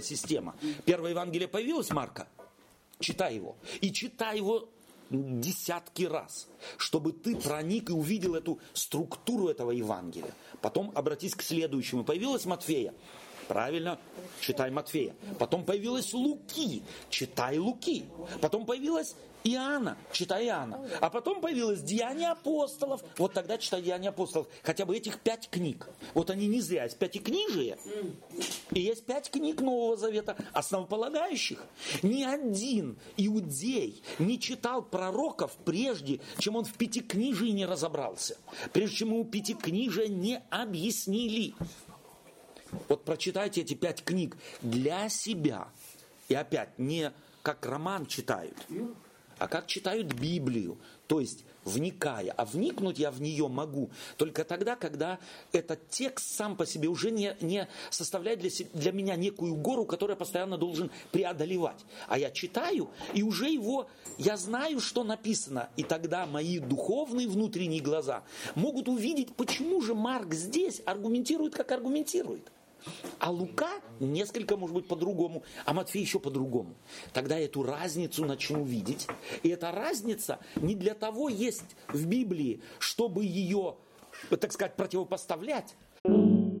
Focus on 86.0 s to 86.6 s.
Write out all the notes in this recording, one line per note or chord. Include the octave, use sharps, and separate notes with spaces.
G#2 F#3 G#3 A3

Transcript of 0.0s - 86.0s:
система. Первое Евангелие появилось, Марка? Читай его. И читай его десятки раз, чтобы ты проник и увидел эту структуру этого Евангелия. Потом обратись к следующему. Появилась Матфея. Правильно, читай Матфея. Потом появилась Луки, читай Луки. Потом появилась Иоанна, читай Иоанна. А потом появилось Деяния апостолов. Вот тогда читай Деяния апостолов. Хотя бы этих пять книг. Вот они не зря. Есть пятикнижие. И есть пять книг Нового Завета, основополагающих. Ни один иудей не читал пророков прежде, чем он в пятикнижии не разобрался. Прежде чем ему пятикнижие не объяснили. Вот прочитайте эти пять книг для себя. И опять, не как роман читают, а как читают Библию. То есть, вникая. А вникнуть я в нее могу только тогда, когда этот текст сам по себе уже не, не составляет для, для меня некую гору, которую я постоянно должен преодолевать. А я читаю, и уже его, я знаю, что написано. И тогда мои духовные внутренние глаза могут увидеть, почему же Марк здесь аргументирует, как аргументирует. А Лука несколько, может быть, по-другому, а Матфей еще по-другому. Тогда эту разницу начну видеть. И эта разница не для того есть в Библии, чтобы ее, так сказать, противопоставлять,